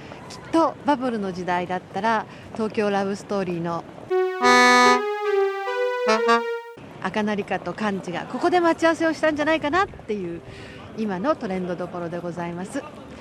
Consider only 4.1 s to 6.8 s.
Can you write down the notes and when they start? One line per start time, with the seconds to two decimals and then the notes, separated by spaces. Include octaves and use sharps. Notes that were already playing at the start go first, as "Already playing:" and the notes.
Already playing: F#4
4.43 B3 G4
4.84 G#4
5.25 G4
5.67 B4
6.07 A3 A#4
6.28 A#3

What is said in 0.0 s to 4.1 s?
きっとバブルの時代だったら東京ラブストーリーの